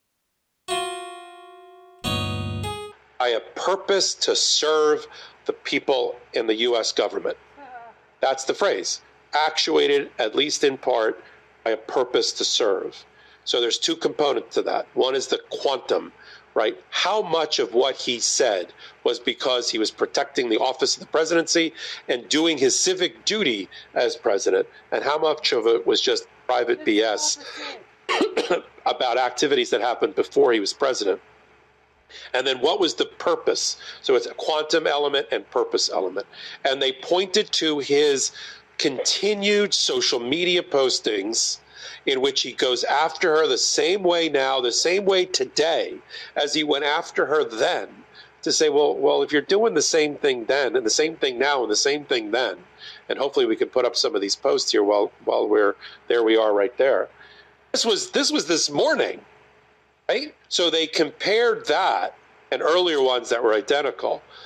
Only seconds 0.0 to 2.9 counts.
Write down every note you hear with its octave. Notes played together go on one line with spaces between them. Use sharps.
F4 F#4
D2 G2 A#2 B3 D#4 C#5
G#4